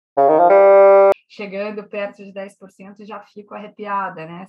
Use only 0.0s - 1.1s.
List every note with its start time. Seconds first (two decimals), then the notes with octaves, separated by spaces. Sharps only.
0.17 C#3
0.29 D#3
0.39 F3
0.50 G3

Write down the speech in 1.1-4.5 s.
chegando perto de 10%, já fico arrepiada, né?